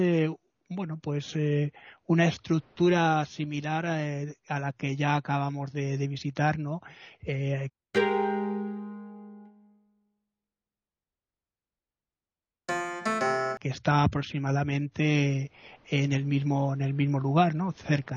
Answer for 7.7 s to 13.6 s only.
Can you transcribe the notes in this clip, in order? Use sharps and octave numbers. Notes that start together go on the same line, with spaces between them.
G#3 G4 A#4
F3
A3
C3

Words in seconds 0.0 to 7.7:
eh, bueno, pues eh, una estructura similar eh, a la que ya acabamos de, visitar, ¿no? Eh,